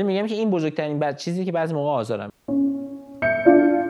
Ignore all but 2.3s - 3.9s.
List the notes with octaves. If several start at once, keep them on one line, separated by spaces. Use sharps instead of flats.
C#4
E5 G6 C#7
D4 F4 D5